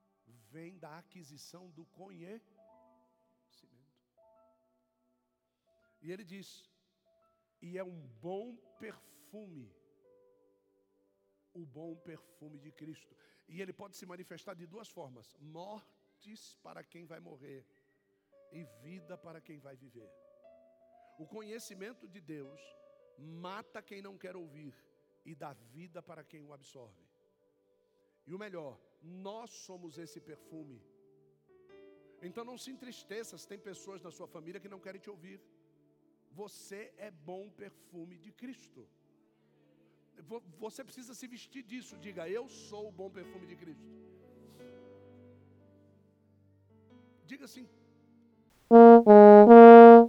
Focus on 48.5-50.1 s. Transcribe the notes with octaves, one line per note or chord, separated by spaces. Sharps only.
A#3
G#3
A#3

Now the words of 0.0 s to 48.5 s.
vem da aquisição do conhecimento. E ele diz: e é um bom perfume o bom perfume de Cristo. E ele pode se manifestar de duas formas: mortes para quem vai morrer e vida para quem vai viver. O conhecimento de Deus mata quem não quer ouvir e dá vida para quem o absorve. E o melhor, nós somos esse perfume. Então não se entristeça se tem pessoas na sua família que não querem te ouvir. Você é bom perfume de Cristo. Você precisa se vestir disso. Diga, eu sou o bom perfume de Cristo. Diga assim,